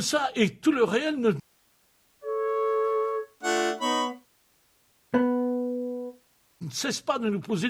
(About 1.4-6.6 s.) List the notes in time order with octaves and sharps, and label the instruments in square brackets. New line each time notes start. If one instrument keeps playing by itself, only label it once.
[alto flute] A4 [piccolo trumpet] C#5
[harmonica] A3 D4 F#5 [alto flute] F4
[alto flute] B3 [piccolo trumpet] D#4 [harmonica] C#5 B5
[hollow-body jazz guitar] B3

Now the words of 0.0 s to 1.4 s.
ça, et tout le réel ne